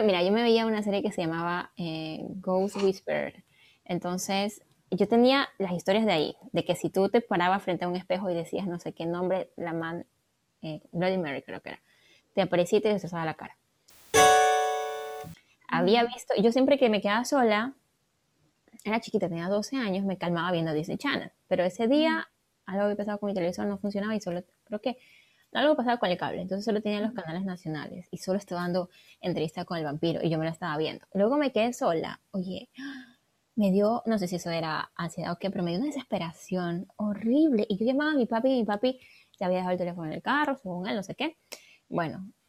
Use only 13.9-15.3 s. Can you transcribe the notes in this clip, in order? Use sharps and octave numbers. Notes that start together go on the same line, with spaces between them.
A4 C#5 D5 F#5 B5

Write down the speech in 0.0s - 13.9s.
mira, yo me veía una serie que se llamaba eh, Ghost Whisperer. Entonces, yo tenía las historias de ahí, de que si tú te parabas frente a un espejo y decías no sé qué nombre, la man, eh, Bloody Mary creo que era, te aparecía y te destrozaba la cara